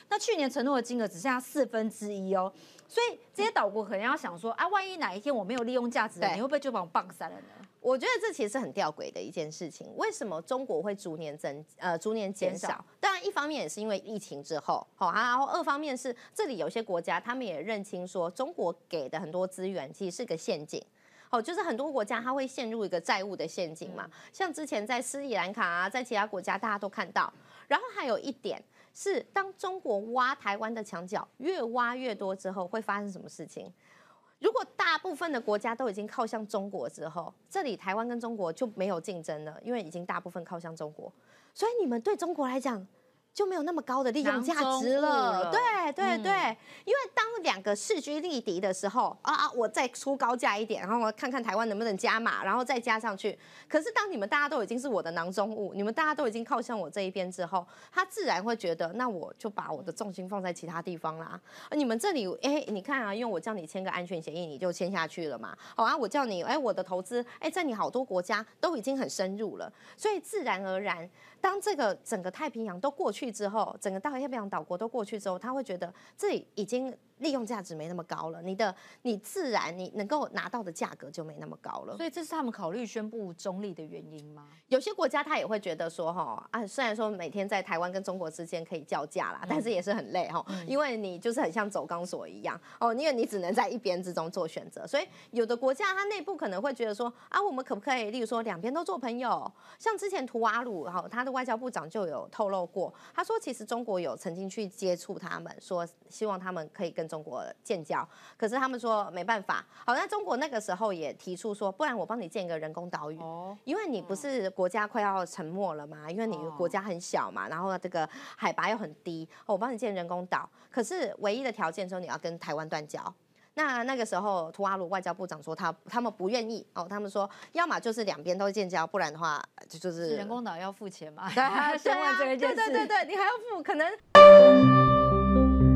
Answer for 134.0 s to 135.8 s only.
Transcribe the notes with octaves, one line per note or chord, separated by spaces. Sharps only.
G3 D5
C4
C3
C2
G3
C4
C3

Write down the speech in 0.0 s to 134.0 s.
那去年承诺的金额只剩下四分之一哦。所以这些岛国可能要想说，啊，万一哪一天我没有利用价值，你会不会就把我棒散了呢？我觉得这其实是很吊诡的一件事情。为什么中国会逐年增呃逐年减少？当然，一方面也是因为疫情之后，好，然后二方面是这里有些国家他们也认清说，中国给的很多资源其实是个陷阱。哦，就是很多国家它会陷入一个债务的陷阱嘛。像之前在斯里兰卡啊，在其他国家大家都看到。然后还有一点是，当中国挖台湾的墙角越挖越多之后，会发生什么事情？如果大部分的国家都已经靠向中国之后，这里台湾跟中国就没有竞争了，因为已经大部分靠向中国，所以你们对中国来讲。就没有那么高的利用价值了，对对对，因为当两个势均力敌的时候啊啊，我再出高价一点，然后我看看台湾能不能加码，然后再加上去。可是当你们大家都已经是我的囊中物，你们大家都已经靠向我这一边之后，他自然会觉得，那我就把我的重心放在其他地方啦。你们这里，哎，你看啊，因为我叫你签个安全协议，你就签下去了嘛。好啊，我叫你，哎，我的投资，哎，在你好多国家都已经很深入了，所以自然而然。当这个整个太平洋都过去之后，整个大太平洋岛国都过去之后，他会觉得自己已经。利用价值没那么高了，你的你自然你能够拿到的价格就没那么高了，所以这是他们考虑宣布中立的原因吗？有些国家他也会觉得说哈啊，虽然说每天在台湾跟中国之间可以叫价啦，但是也是很累哈，因为你就是很像走钢索一样哦，因为你只能在一边之中做选择，所以有的国家它内部可能会觉得说啊，我们可不可以，例如说两边都做朋友？像之前图瓦鲁哈，他的外交部长就有透露过，他说其实中国有曾经去接触他们，说希望他们可以跟中国建交，可是他们说没办法。好，那中国那个时候也提出说，不然我帮你建一个人工岛屿，哦，因为你不是国家快要沉没了嘛，因为你国家很小嘛，然后这个海拔又很低，我帮你建人工岛，可是唯一的条件是你要跟台湾断交。那那个时候，图瓦鲁外交部长说他他们不愿意哦，他们说要么就是两边都建交，不然的话就就是人工岛要付钱嘛。对啊，对对对对，你还要付，可能